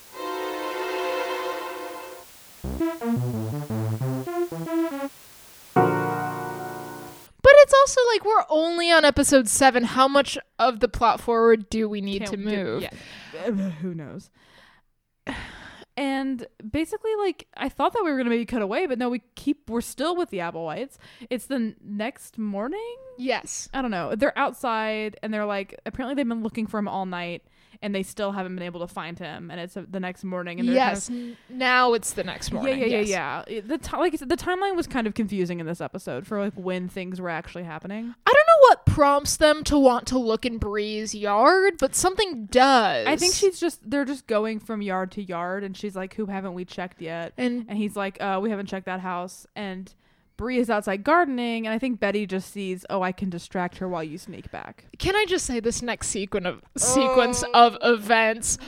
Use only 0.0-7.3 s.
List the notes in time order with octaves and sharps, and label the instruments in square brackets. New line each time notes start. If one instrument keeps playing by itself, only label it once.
[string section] D#4 F4 F#4 A4 B4 C5
[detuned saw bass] C2
E4
A#3
B2
A2
D3
A2
C3
F4
E3
E4
C#4
[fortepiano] A#1 D3 F3 F#4 A#4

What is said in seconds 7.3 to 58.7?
But it's also like we're only on episode seven. How much of the plot forward do we need Can't to do- move? yeah. Uh, Who knows? And basically, like I thought that we were gonna maybe cut away, but no, we keep we're still with the Applewhites. It's the next morning. Yes. I don't know. They're outside and they're like apparently they've been looking for him all night and they still haven't been able to find him. And it's uh, the next morning and Yes. kind n- now it's the next of, morning. yeah, yeah, yes. yeah, yeah. The ti like I said, the timeline was kind of confusing in this episode for like when things were actually happening. I don't know what prompts them to want to look in Bree's yard, but something does. I think she's just they're just going from yard to yard and she's like, "Who haven't we checked yet?" and And he's like, uh, we haven't checked that house. And Bree is outside gardening, and I think Betty just sees, oh, I can distract her while you sneak back. can I just say this next oh, sequence of sequence Oh, of events?